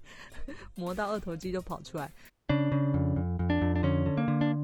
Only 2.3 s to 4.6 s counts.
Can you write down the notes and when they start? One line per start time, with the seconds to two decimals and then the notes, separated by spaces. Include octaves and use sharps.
2.49 C#3 D4
2.72 C#3
2.94 F2
3.16 F2
3.39 F2
3.50 D4
3.61 F2
3.76 D4
3.83 D3 C#4
4.06 D3
4.17 A#3
4.28 D3
4.41 D4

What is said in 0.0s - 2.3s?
磨到二头肌就跑出来，